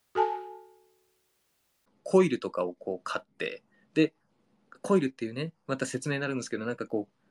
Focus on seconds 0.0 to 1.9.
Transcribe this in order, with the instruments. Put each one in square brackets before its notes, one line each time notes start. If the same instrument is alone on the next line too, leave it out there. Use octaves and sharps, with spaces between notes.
[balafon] F#4 A4 G#5 A5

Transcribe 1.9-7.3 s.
コイルとかをこう買って、で、コイルっていうね、また説明になるんですけど、なんかこ